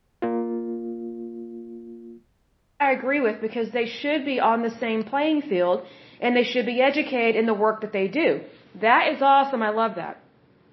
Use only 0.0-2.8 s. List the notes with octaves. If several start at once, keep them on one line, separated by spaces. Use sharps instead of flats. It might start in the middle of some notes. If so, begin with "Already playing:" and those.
A#3 F4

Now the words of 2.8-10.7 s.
I agree with because they should be on the same playing field and they should be educated in the work that they do. That is awesome. I love that.